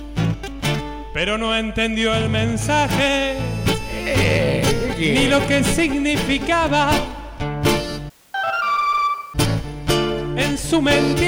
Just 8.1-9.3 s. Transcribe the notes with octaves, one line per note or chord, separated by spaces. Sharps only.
G5
E5
F6
D6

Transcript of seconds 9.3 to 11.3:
En su mente